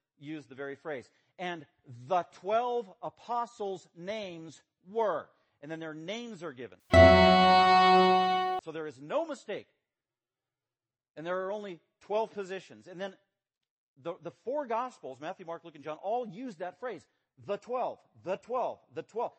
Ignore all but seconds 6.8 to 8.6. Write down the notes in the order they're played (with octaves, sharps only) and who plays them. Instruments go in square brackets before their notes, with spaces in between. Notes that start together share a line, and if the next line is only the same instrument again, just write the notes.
[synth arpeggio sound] F2 E5 B6 [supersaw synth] F#3 [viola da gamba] F#4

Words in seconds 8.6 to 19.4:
So there is no mistake. And there are only 12 positions. And then the, the four gospels, Matthew, Mark, Luke, and John, all use that phrase. The twelve, the twelve, the twelve.